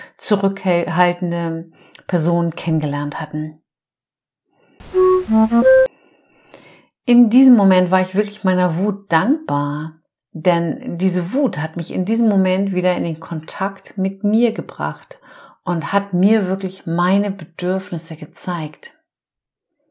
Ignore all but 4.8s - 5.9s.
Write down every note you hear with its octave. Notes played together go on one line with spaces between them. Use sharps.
F#4
A3
A#3
C5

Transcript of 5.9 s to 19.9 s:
In diesem Moment war ich wirklich meiner Wut dankbar, denn diese Wut hat mich in diesem Moment wieder in den Kontakt mit mir gebracht und hat mir wirklich meine Bedürfnisse gezeigt.